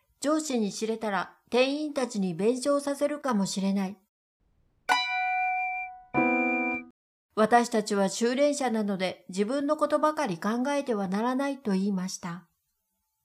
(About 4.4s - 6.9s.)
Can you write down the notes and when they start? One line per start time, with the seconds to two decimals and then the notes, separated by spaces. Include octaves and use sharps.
4.89 F#5 B5 D7
6.14 B3 C4 E4 D7